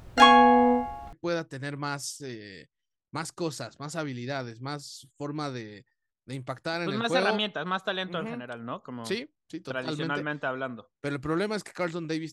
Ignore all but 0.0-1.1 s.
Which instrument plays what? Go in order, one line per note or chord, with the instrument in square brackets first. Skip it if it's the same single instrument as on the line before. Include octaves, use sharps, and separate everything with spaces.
[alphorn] B3 [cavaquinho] F5 G#5 C#6